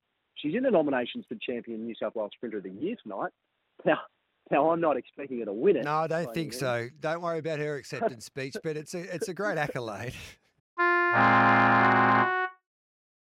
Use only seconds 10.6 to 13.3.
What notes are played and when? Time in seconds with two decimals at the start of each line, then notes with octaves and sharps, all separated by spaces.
10.78 F4
11.12 A#2 G#3 C4
11.80 F#4
12.14 F#4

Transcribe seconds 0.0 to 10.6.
she's in the nominations for champion New South Wales Sprinter of the Year tonight. Now, now I'm not expecting her to win it. No, I don't think so. Don't worry about her acceptance speech, but it's a it's a great accolade.